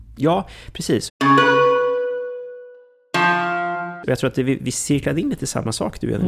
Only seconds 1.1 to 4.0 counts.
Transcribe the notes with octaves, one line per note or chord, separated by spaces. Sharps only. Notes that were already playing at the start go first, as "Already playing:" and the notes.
C#3
B4
F3